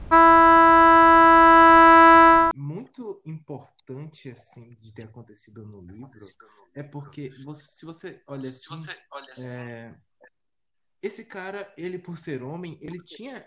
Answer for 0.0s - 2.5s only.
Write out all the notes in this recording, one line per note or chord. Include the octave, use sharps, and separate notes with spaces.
E4